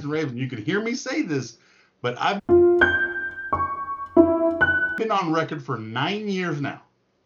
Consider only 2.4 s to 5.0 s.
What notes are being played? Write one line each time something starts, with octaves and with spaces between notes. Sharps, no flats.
F4
G6
C#6
E4
F#6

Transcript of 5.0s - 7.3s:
been on record for nine years now.